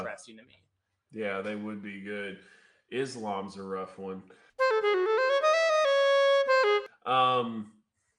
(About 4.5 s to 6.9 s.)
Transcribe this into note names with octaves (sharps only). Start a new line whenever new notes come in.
C5
A4
G#4
F#4
A4
C5
C#5
D#5
E5
D#5
C#5
C5
G#4